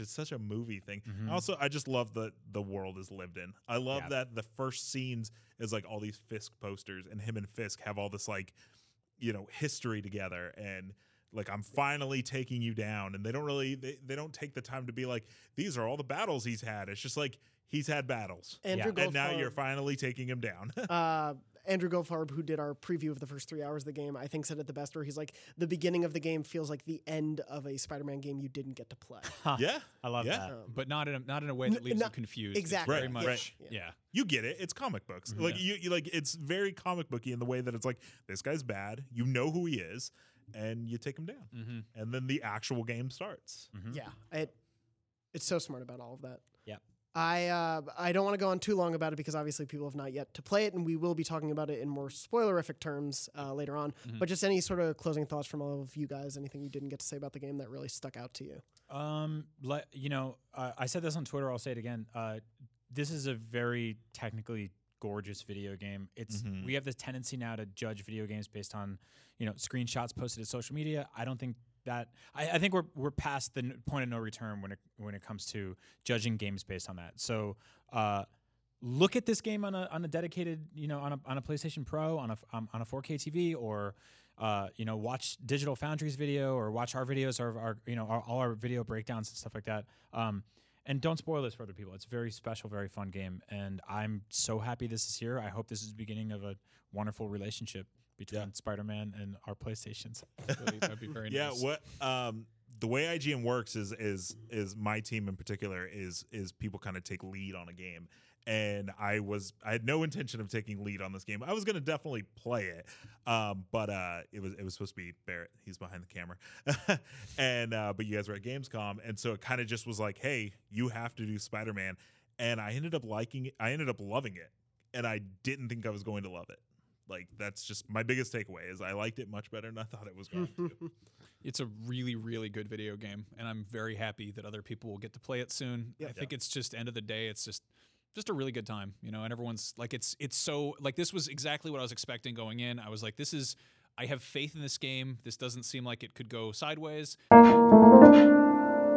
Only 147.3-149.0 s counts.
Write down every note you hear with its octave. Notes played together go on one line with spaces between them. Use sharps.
A#3
A#3
A3
A#3
C4
D4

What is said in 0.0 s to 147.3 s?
it's such a movie thing mm-hmm. also i just love that the world is lived in i love Yeah. that the first scenes is like all these fisk posters and him and fisk have all this like you know history together and like I'm finally taking you down, and they don't really they, they don't take the time to be like these are all the battles he's had. It's just like he's had battles, Andrew Yeah. and now you're finally taking him down. uh, Andrew Goldfarb, who did our preview of the first three hours of the game, I think said it the best, where he's like, the beginning of the game feels like the end of a Spider-Man game you didn't get to play. yeah, I love yeah. that. but not in a, not in a way that leaves no- you confused. It's exactly. very Right, much. right. Yeah. You get it. It's comic books. Mm-hmm. Like you, you like it's very comic booky in the way that it's like this guy's bad. You know who he is, and you take them down, Mm-hmm. and then the actual game starts. Yeah, it it's so smart about all of that. Yeah. I uh, I don't want to go on too long about it because obviously people have not yet to play it, and we will be talking about it in more spoilerific terms uh, later on. Mm-hmm. But just any sort of closing thoughts from all of you guys? Anything you didn't get to say about the game that really stuck out to you? Um, let, you know, uh, I said this on Twitter. I'll say it again. Uh, this is a very technically gorgeous video game. It's we have this tendency now to judge video games based on you know screenshots posted to social media. I don't think that I, I think we're we're past the point of no return when it when it comes to judging games based on that. So. Uh, Look at this game on a on a dedicated, you know, on a on a PlayStation Pro, on a um, on a 4K TV, or uh, you know, watch Digital Foundry's video, or watch our videos, or our you know, our, all our video breakdowns and stuff like that. Um, and don't spoil this for other people. It's a very special, very fun game, and I'm so happy this is here. I hope this is the beginning of a wonderful relationship between Spider-Man and our PlayStations. Really, that'd be very Yeah, nice. what um the way IGN works is is is my team in particular is is people kind of take lead on a game. And I was I had no intention of taking lead on this game. I was gonna definitely play it. Um, but uh it was it was supposed to be Barrett. He's behind the camera. and uh but you guys were at Gamescom and so it kind of just was like, hey, you have to do Spider-Man. And I ended up liking it. I ended up loving it. And I didn't think I was going to love it. Like that's just my biggest takeaway is I liked it much better than I thought it was going to. It's a really, really good video game, and I'm very happy that other people will get to play it soon. I think it's just end of the day, it's just just a really good time, you know. And everyone's like, it's it's so like this was exactly what I was expecting going in. I was like, this is. I have faith in this game. This doesn't seem like it could go sideways.